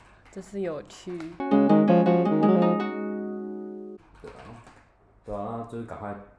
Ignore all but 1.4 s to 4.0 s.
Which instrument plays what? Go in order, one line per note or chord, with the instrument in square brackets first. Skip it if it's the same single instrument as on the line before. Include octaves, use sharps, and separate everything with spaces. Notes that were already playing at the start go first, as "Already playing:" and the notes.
Already playing: [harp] C#4 F#4
[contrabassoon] C#3 [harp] G#3
[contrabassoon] D#3 [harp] G#3
[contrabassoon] F3 [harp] C#4
[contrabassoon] F3 [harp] F#4
[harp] G#3
[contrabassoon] D#3
[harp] G#3
[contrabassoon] F#3
F3
[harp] D#4
F#4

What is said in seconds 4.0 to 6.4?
对啊，对啊，那就是赶快